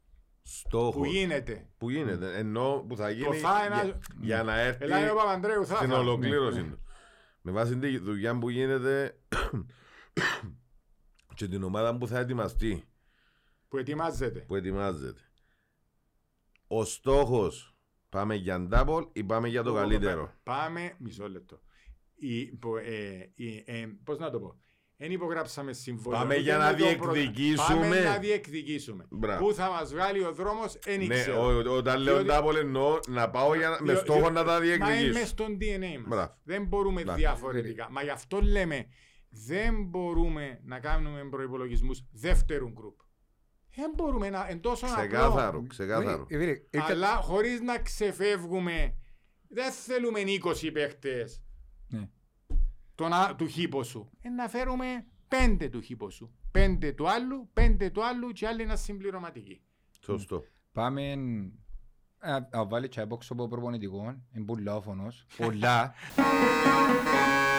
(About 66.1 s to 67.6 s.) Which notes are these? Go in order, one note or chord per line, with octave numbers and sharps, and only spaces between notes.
D#3 C#4
B3
C#4
B3
D#3
C#3 C#4